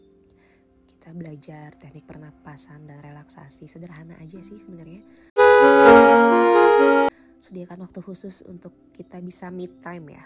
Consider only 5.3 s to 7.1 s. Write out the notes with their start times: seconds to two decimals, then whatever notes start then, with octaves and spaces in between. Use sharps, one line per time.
5.38 G#4 B4
5.62 C#4
5.85 A#3 A#4
6.08 A#3
6.31 F4
6.54 G#4
6.79 C#4